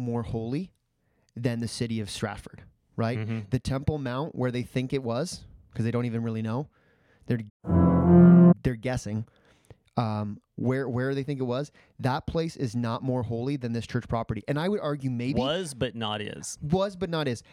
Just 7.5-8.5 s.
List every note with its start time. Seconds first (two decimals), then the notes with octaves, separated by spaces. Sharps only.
7.66 F1 F2 C#3 E3
8.05 C2 C3 F3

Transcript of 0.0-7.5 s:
more holy than the city of Stratford, right? The Temple Mount, where they think it was, because they don't even really know, they're